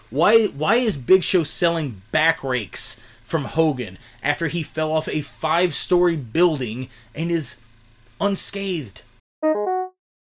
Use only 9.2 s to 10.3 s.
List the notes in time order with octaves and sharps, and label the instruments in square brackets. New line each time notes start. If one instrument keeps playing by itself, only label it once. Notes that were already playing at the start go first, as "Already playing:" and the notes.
[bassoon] D#4
G#3
F#4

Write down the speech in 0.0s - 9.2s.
Why why is Big Show selling back rakes from Hogan after he fell off a five story building and is unscathed?